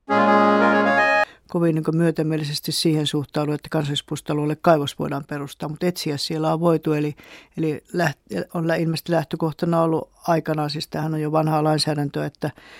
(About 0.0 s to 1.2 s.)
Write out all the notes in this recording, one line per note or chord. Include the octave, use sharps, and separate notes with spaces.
A#2 G#3 C#4 G#4
F4
G#4
F4 A#4
G#4 C#5
C#5 F5
D#5 G#5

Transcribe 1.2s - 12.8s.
kovin niin myötämielisesti siihen suhtaudu, että kansallispuistoalueelle kaivos voidaan perustaa, mutta etsiä siellä on voitu. Eli, eli läht, on ilmeisesti lähtökohtana ollut aikanaan, siis tämähän on jo vanhaa lainsäädäntöä, että,